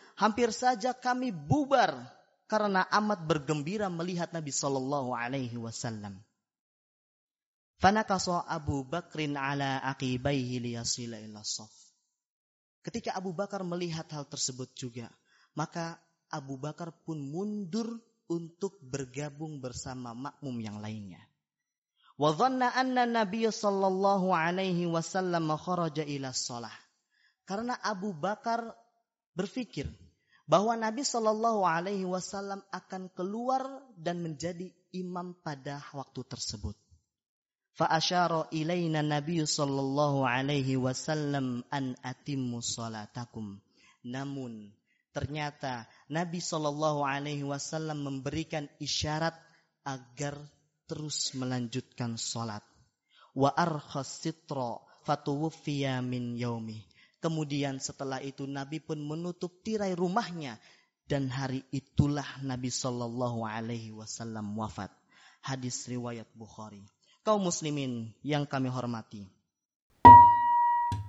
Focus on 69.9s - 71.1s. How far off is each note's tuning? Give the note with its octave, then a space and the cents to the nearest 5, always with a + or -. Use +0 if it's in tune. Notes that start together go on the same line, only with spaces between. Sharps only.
A#5 +40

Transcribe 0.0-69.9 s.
hampir saja kami bubar karena amat bergembira melihat Nabi sallallahu alaihi wasallam. Fanakasa Abu Bakrin ala aqibaihi liyasila ila. Ketika Abu Bakar melihat hal tersebut juga, maka Abu Bakar pun mundur untuk bergabung bersama makmum yang lainnya. Wa dhanna anna Nabi sallallahu alaihi wasallam kharaja ila shalah. Karena Abu Bakar berpikir bahwa Nabi sallallahu alaihi wasallam akan keluar dan menjadi imam pada waktu tersebut. Fa'asyara ilaina Nabi sallallahu alaihi wasallam an atimmu salatakum. Namun ternyata Nabi sallallahu alaihi wasallam memberikan isyarat agar terus melanjutkan salat. Wa arkhas sitra fatuwfiya min yaumi. Kemudian setelah itu Nabi pun menutup tirai rumahnya dan hari itulah Nabi sallallahu alaihi wasallam wafat. Hadis riwayat Bukhari kaum muslimin yang kami hormati.